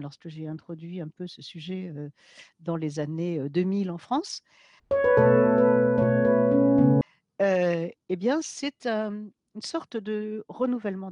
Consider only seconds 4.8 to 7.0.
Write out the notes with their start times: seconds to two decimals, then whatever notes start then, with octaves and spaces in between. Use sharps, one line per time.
4.91 C#5
5.04 B4
5.17 B2 A3 A4
5.58 B4
5.98 B2 A3 C#5
6.25 B4
6.51 C#4
6.78 C#3 A3 B3